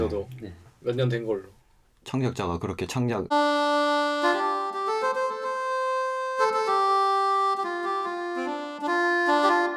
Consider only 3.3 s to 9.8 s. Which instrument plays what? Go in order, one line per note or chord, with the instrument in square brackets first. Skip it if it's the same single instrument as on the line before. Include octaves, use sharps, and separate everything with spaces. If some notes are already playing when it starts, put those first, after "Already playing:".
Already playing: [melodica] D4
F4
G4
G4
A4
C5
C5
A4
C5
A4
A4
G4
G4
F4
G4
F4
C4
D4
D4
F4
D4
G4
F4